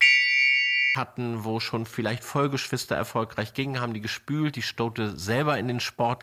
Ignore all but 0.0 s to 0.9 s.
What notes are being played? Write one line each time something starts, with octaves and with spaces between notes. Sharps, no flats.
B6 C#7 D7 F7